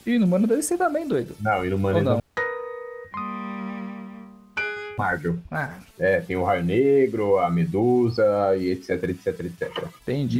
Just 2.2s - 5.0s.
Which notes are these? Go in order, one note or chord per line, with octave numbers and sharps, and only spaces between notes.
A#4 B4 D#6 A#6
G3 A#3 C6 D#6
G#4 F#6 D7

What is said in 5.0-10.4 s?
Marvel. Ah, É, tem o Raio Negro, a Medusa e etc, etc, etc. entendi.